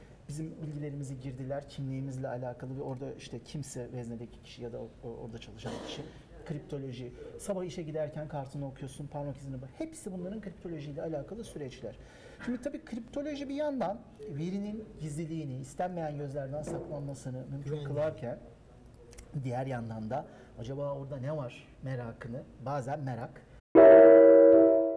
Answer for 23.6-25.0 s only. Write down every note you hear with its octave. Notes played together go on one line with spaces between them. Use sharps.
E4 G4 A#4 C#5 E5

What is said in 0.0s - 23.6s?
Bizim bilgilerimizi girdiler kimliğimizle alakalı ve orada işte kimse veznedeki kişi ya da orada çalışan kişi kriptoloji. Sabah işe giderken kartını okuyorsun, parmak izini bak. Hepsi bunların kriptolojiyle alakalı süreçler. Şimdi tabii kriptoloji bir yandan verinin gizliliğini, istenmeyen gözlerden saklanmasını mümkün kılarken Diğer yandan da acaba orada ne var merakını, bazen merak,